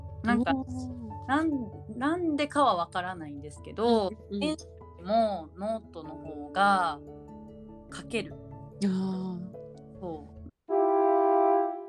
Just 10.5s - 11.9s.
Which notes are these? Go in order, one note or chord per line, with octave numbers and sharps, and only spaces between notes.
E4 F4 G4